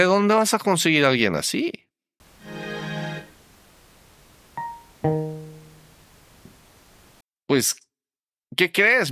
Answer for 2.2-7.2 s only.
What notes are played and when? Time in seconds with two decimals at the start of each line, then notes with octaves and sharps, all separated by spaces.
2.37 D#3 F3 G#3 G#5 G6 A#6
4.57 A#5
5.04 D#3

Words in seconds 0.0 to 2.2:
dónde vas a conseguir a alguien así.